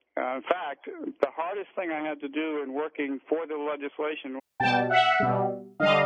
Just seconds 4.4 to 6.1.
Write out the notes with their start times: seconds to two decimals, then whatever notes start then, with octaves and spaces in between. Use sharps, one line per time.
4.60 B2 G5 A5
4.64 G3
4.90 E5 F#5
5.20 B2 G3
5.80 D3 G3 D#5 F5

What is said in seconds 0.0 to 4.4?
Uh, in fact, the hardest thing I had to do in working for the legislation